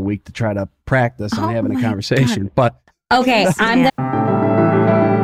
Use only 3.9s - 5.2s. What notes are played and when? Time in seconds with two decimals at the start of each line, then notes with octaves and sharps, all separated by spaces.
3.98 C3
4.13 A2 G5
4.27 G3 E5
4.42 A2 E5
4.57 E3 E5
4.73 A2 G4
4.87 G3 E4
5.02 A2 G4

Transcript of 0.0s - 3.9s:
a week to try to practice on Oh having a conversation. But Okay, I'm Yeah.